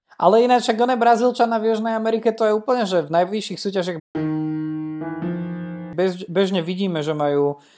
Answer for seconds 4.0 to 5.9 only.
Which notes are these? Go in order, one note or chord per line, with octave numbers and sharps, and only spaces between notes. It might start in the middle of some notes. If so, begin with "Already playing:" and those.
D#3
E3
F3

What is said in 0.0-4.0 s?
Ale ináč, však one Brazílčana v Južnej Amerike, to je úplne, že v najvyšších súťažiach